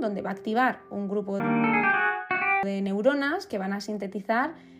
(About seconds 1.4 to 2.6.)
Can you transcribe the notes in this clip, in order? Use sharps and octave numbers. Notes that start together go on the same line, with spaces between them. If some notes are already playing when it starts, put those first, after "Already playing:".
Already playing: D#3 G3 A#3 D4
A4
G#4
G4
F#4 G#4
F#4
G4